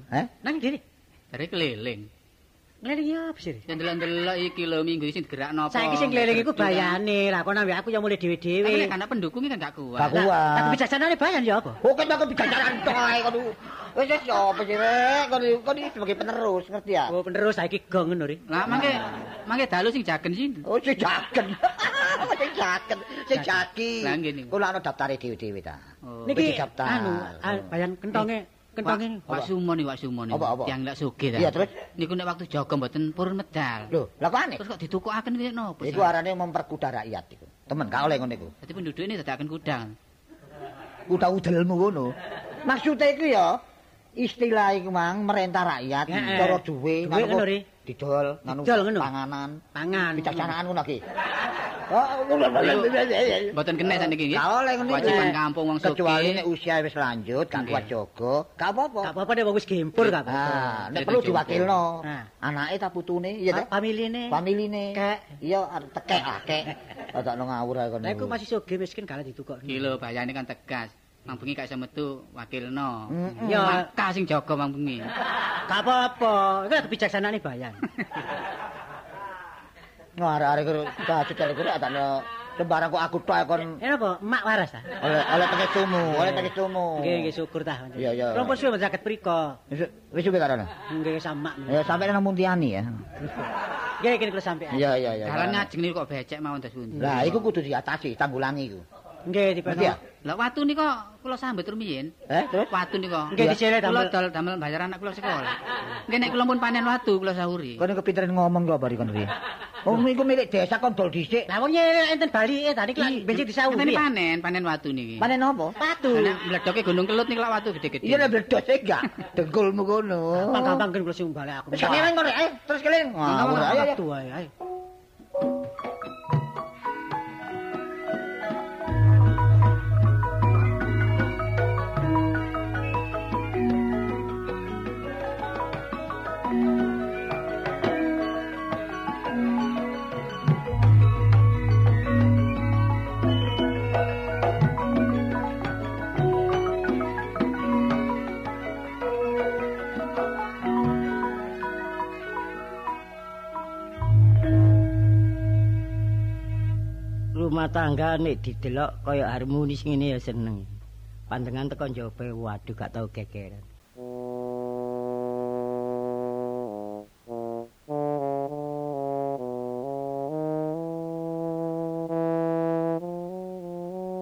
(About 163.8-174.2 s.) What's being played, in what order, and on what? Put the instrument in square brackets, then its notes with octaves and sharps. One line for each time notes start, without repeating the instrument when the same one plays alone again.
[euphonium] B2
G#2
A#2
D3
C#3
D3
C#3
B2
C#3
D#3
E3
E3
F3
F#3
F3
F#3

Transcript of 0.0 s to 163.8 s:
Eh? Nang diri. Dari keliling. Ya apa sih? Sing delok-delok iki lho minggu iki sing digerakno apa. Saiki sing keliling iku bayane. Lah kono ambek aku ya mulai Tapi dhewe-dhewe. nek anak pendukung kan gak kuat. Gak kuat. Tapi bijaksanane bayan ya apa? Oh, kan aku bijajaran tok ae kono. Wis wis ya apa sih rek? Kono iki sebagai penerus, ngerti ya? Oh, penerus saiki gong ngono ri. Lah mangke mangke dalu sing jagen sih. Oh, sing jagen. Sing jagen, sing jagi. Lah, niku. Kula ana daftare dhewe-dhewe ta. Oh. Niki daftar. anu ah, bayan kentonge kentonge. Wak sumo nih, wak sumo apa? Yang lak sugih ta. Iya, terus? Niku nek waktu jaga mboten purun medal. Lho, lha kok aneh? Terus kok ditukukaken kaya napa? Iku arane memperkuda rakyat iku. Temen gak oleh ngono iku. Dadi penduduk ini dadakan kudang. Kuda udelmu ngono. Maksudnya iku ya istilah iku mang merentah rakyat cara duwe ngono, didol nganu Didol ngono. panganan Pangan. bijaksanaan ngono iki. Oh. Mboten kena sakniki nggih. Gak oleh ngono iku. Kewajiban kampung wong sugih. Kecuali nek usia wis lanjut, gak Nggih. kuat jaga, gak apa-apa. Gak apa-apa nek wong wis gempur gak apa-apa. Ah, nek perlu diwakilno. Anake ta putune, iya ta? Ah, Familine. Familine. Kek. Iya, tekek ah, kek. Ada no ngawur ae kono. Lah iku masih sugih miskin kalah ditukok. Iki lho bayane kan tegas. Mang bengi gak iso metu wakilno. Ya. Maka sing jaga mang bengi. Gak apa-apa. Iku kebijaksanane bayan. Ngarare karo bacot karo karo ada no kok aku tok kon Eh apa? Emak waras ta? oleh oleh pakai sumu, oleh pakai sumu. Nggih, nggih syukur ta. Iya, iya. Rompos suwe saged priko. Wis wis suwe karono. Nggih sama. Ya sampai nang Muntiani ya. Nggih kene kula sampean. Iya iya iya. Dalan ngajeng niku kok becek mawon das pundi. Lah iku kudu diatasi, tanggulangi iku. Nggih dipeno. Lah watu nika kula sambet rumiyin. Eh, terus? Watu nika. Nggih, disele Kula damel. dol damel bayar anak kula sekolah. Nggih nek kula pun panen watu kula sahuri. Kon kepinteran ngomong lho bari kon ri. Oh, iku milik desa kon dol dhisik. Lah wong nyelek enten bali eh tadi kelak bensin disawu. Ini panen, panen watu niki. Panen apa? Patu. Nek mledoke gunung kelut niku lak watu gede-gede. Iya nek bledos e enggak. Dengkulmu kono. Gampang-gampang kula sing balik aku. Keliling kon rek, ayo terus keliling. Ngawur ayo ayo. Rumah tangga nek didelok kaya harmonis ngene ya seneng. Pandangan teko njaba waduh gak tau gegeran.